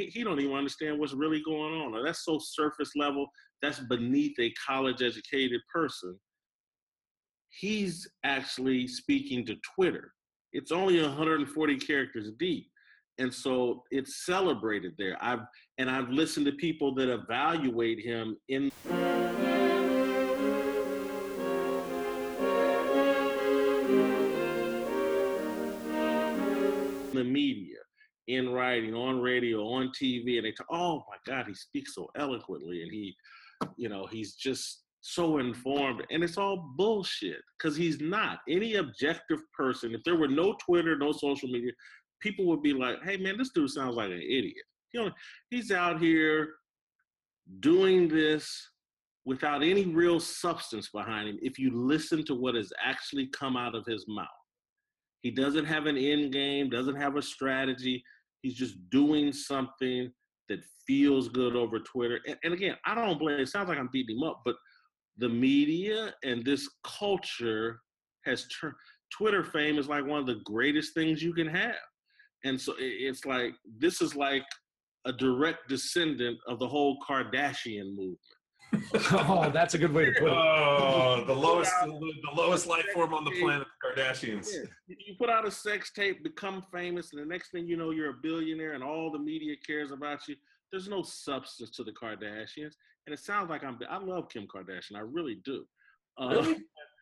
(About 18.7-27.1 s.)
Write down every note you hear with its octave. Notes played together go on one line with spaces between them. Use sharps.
F3 A#3 C#4
G3 C4 F4 C5
C4 G4 C5
G#3 C#4 G#4 C5
G3 C#4 G#4 C5
F3 C4 G4 A#4 C#5
C4 F4 G#4 C5
G3 C4 F4 A#4 C#5
C#4 G#4 C#5
C#4 G#4 C5
D#3 G#3 C4 G4
A#3 F4 C5
C4 D#4 G4 A#4 C#5
G3 A#3 D#4
A#3 D#4 G4 C5
G3 C#4 G#4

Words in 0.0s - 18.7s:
he, he don't even understand what's really going on. Or that's so surface level. That's beneath a college educated person. He's actually speaking to Twitter. It's only 140 characters deep. And so it's celebrated there. I've and I've listened to people that evaluate him in